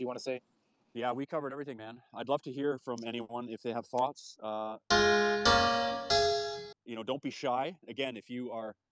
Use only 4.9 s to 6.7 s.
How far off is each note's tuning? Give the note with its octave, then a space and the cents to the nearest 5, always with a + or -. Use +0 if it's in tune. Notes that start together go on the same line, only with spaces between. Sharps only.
G#3 +0 F4 +0
A#3 +10 C#4 -10 D5 +0
G#4 +0 F5 -40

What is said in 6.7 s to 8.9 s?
you know, don't be shy. Again, if you are